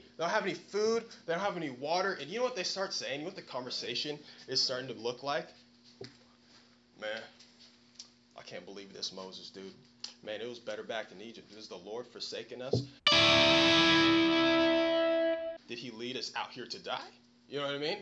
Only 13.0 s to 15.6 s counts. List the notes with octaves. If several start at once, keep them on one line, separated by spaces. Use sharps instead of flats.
E4 D5